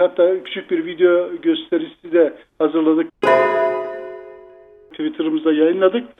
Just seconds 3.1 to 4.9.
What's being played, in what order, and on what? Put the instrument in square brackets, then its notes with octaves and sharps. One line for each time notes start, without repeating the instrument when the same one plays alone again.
[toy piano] F#4 C5 E5 [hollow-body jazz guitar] G#4 B5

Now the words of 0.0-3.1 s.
Hatta küçük bir video gösterisi de hazırladık.